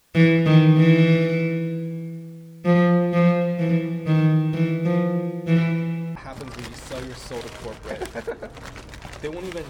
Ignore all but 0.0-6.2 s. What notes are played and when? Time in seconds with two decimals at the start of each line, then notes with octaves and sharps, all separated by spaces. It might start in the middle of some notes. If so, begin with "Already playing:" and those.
0.15 E3
0.46 D#3
0.78 E3
2.65 F3
3.13 F3
3.59 E3
4.06 D#3
4.53 E3
4.85 F3
5.47 E3